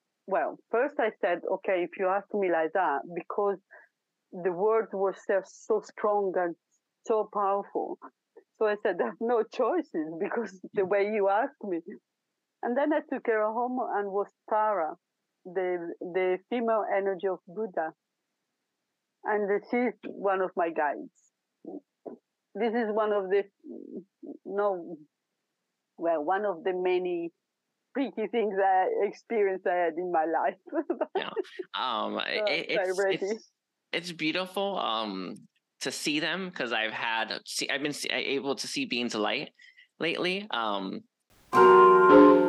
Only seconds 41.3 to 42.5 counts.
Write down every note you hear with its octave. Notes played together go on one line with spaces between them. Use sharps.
E2 F#3 G4 A4 A#4 A#5 C6
D4 G#4 C5